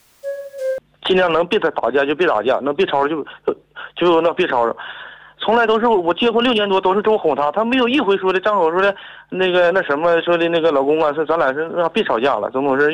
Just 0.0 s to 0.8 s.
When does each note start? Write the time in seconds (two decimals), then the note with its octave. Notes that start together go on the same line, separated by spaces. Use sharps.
0.23 C#5
0.58 C5